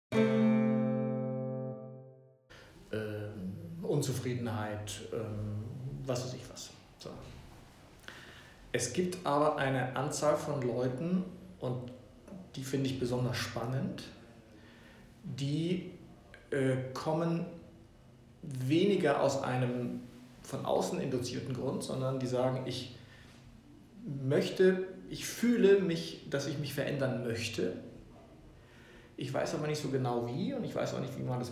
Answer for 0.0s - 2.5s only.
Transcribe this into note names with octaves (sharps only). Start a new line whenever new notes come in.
C3 A3 C4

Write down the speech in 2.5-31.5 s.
äh, Unzufriedenheit, äh, was weiß ich was. So. Es gibt aber eine Anzahl von Leuten, und die finde ich besonders spannend, die äh, kommen weniger aus einem von außen induzierten Grund, sondern die sagen, ich möchte, ich fühle mich, dass ich mich verändern möchte. Ich weiß aber nicht so genau wie und ich weiß auch nicht, wie man das